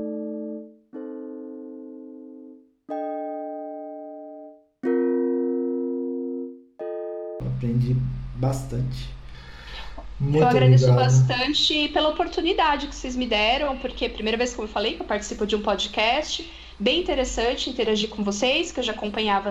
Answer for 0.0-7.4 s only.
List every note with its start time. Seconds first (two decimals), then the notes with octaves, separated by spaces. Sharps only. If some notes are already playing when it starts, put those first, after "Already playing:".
Already playing: A3 D#4 A4 D5
0.93 C4 D#4 A4 C5
2.89 D4 A4 D#5 G5
4.84 C4 F4 A#4
6.79 F4 A4 D#5 G5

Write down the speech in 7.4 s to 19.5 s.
aprendi bastante. Muito eu agradeço obrigado. bastante pela oportunidade que vocês me deram, porque é a primeira vez, como eu falei, que eu participo de um podcast bem interessante interagir com vocês, que eu já acompanhava